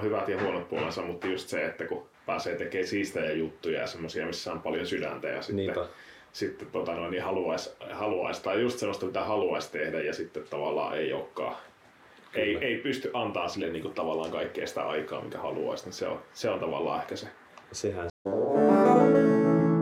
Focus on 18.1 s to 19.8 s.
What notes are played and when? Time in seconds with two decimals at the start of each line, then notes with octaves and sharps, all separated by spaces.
18.26 G2
18.33 A2
18.40 B2
18.47 C#3
18.55 D3 A3
18.69 G3 D4
18.84 E3 B3
18.95 B3
18.99 C#4 A4
19.14 A3 C#4
19.30 E3
19.45 E3
19.59 E3